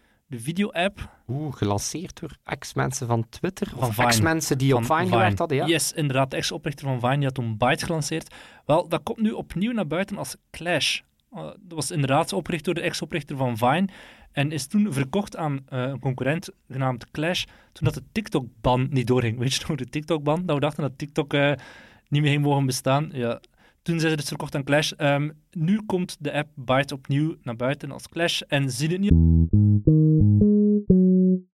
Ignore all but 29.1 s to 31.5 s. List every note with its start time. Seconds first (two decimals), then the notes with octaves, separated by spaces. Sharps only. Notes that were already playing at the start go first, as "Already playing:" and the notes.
29.11 E2
29.53 G#2
29.87 D#3
30.20 G#2
30.41 G#3
30.90 F#3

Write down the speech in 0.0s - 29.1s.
De video-app Oeh, gelanceerd door ex-mensen van Twitter. Van Of ex-mensen die op van Vine gewerkt hadden, ja. Yes, inderdaad. De ex-oprichter van Vine die had toen Byte gelanceerd. Wel, dat komt nu opnieuw naar buiten als Clash. Uh, dat was inderdaad opgericht door de ex-oprichter van Vine en is toen verkocht aan eh, een concurrent genaamd Clash, toen dat de TikTok-ban niet doorging. Weet je nog, de TikTok-ban? Dat we dachten dat TikTok eh, niet meer ging mogen bestaan. Ja, toen zijn ze dus verkocht aan Clash. Ehm, nu komt de app Byte opnieuw naar buiten als Clash en zien het niet